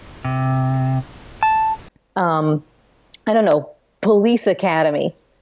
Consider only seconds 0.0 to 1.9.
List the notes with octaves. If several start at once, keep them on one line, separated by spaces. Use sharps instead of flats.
C3
A5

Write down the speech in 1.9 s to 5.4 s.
um, I don't know, Police Academy,